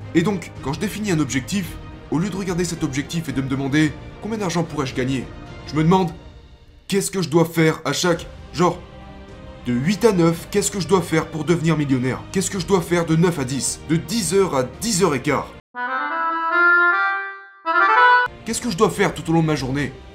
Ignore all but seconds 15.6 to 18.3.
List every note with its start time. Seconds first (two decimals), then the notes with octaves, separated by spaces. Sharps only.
15.76 B3
15.88 C4
15.99 D4
16.10 E4
16.31 E4
16.51 F4
16.72 F4
16.92 G4
17.66 E4
17.73 F4
17.80 G4
17.88 A4
17.96 B4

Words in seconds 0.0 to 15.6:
Et donc, quand je définis un objectif, au lieu de regarder cet objectif et de me demander combien d'argent pourrais-je gagner, je me demande qu'est-ce que je dois faire à chaque... Genre, de 8 à 9, qu'est-ce que je dois faire pour devenir millionnaire? Qu'est-ce que je dois faire de 9 à 10 De 10h à 10h15